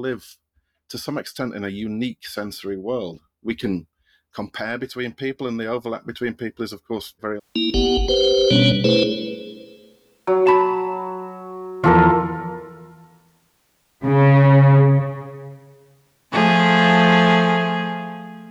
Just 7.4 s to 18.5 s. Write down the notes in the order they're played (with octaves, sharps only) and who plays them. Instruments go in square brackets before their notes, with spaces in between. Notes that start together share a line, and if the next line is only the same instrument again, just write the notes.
[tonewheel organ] A#3 E4
G1 B3 G4 F#5
G4 B4 C5
B2 G3 B3 C#4 D4 C#5
A3 E4 G#4 B4 C5
[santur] F#3
[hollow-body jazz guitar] A5 B5
[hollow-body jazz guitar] E2 E3 F3 [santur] F4 A4 A#4
[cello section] C#3
[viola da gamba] F3 A3 G#4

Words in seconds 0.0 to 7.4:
live to some extent in a unique sensory world. We can compare between people, and the overlap between people is, of course, very